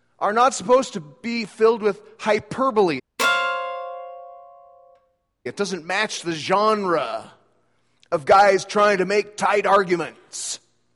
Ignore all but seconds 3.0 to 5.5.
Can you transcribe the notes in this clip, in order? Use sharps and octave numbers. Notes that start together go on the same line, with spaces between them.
C5 C#5 D#5 F5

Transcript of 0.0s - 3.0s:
are not supposed to be filled with hyperbole.